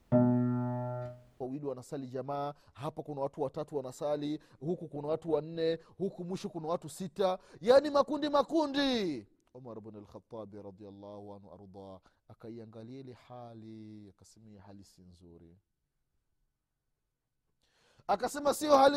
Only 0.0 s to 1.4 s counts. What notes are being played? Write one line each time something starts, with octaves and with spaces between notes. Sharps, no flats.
B2